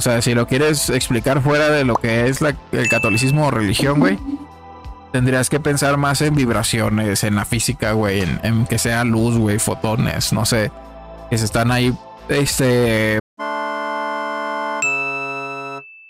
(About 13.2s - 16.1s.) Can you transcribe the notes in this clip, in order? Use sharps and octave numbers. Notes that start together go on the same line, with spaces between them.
A3 D4 C6
C#3 E6 E7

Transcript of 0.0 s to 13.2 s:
sea, si lo quieres explicar fuera de lo que es la- el catolicismo o religión, güey, tendrías que pensar más en vibraciones, en la física, güey, en, en que sea luz, güey, fotones, no sé, que se están ahí este,